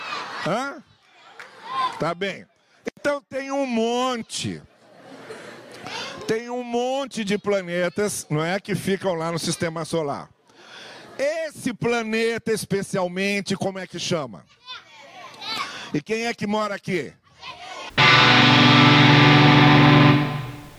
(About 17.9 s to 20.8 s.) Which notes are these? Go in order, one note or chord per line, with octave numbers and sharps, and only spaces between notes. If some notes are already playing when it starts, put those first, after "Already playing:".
B2 D3